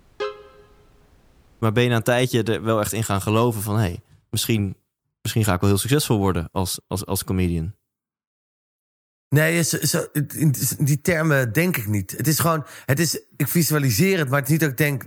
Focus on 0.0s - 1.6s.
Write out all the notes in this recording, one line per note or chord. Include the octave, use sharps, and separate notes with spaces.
G#4 C5 C6 E6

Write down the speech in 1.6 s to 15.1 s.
maar ben je na een tijdje er wel echt in gaan geloven van... hé, hey, misschien, misschien ga ik wel heel succesvol worden als, als, als comedian. Nee, zo, zo, in die termen denk ik niet. Het is gewoon, het is, ik visualiseer het, maar het is niet dat ik denk,